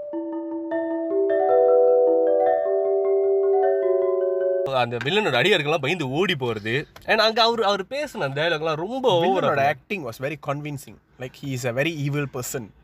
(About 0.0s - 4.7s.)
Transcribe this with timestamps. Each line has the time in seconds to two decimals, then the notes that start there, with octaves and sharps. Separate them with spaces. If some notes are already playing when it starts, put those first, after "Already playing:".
Already playing: D5
0.13 E4
0.32 E4
0.51 E4
0.71 E4 E5
0.91 E4
1.10 G4
1.30 D5 E5
1.40 F#5
1.49 B4 E5
1.68 B4
1.88 B4
2.07 E4
2.27 D5
2.40 F#5
2.46 D5 E5
2.65 G4
2.85 G4
3.05 G4
3.24 G4
3.43 G4
3.53 F#5
3.63 C#5 E5
3.83 F#4
4.02 F#4
4.21 C#5
4.41 C#5